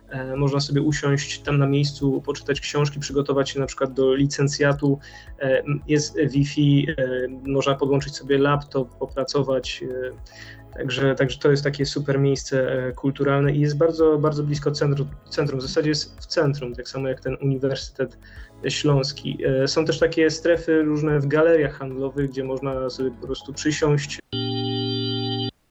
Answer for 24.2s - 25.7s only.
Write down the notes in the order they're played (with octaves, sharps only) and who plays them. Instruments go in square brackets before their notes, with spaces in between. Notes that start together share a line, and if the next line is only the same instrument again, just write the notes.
[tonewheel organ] A#2 B3 D4 G4 G5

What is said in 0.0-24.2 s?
można sobie usiąść tam na miejscu, poczytać książki, przygotować się na przykład do licencjatu. Jest Wi-Fi, można podłączyć sobie laptop, popracować. Także, także to jest takie super miejsce kulturalne i jest bardzo, bardzo blisko centrum, centrum. W zasadzie jest w centrum, tak samo jak ten Uniwersytet Śląski. E, są też takie strefy różne w galeriach handlowych, gdzie można sobie po prostu przysiąść,